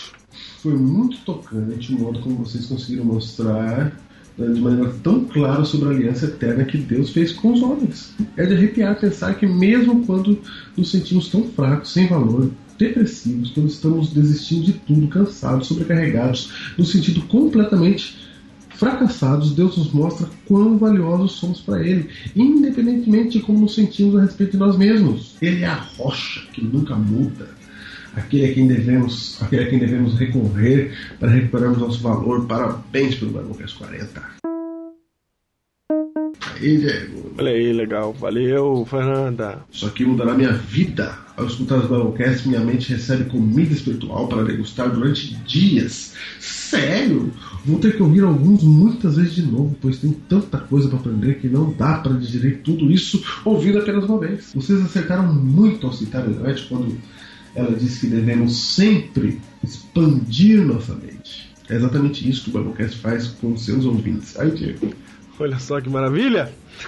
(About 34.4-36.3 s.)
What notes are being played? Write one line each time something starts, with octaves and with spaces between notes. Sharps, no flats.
E4
D#4
D#4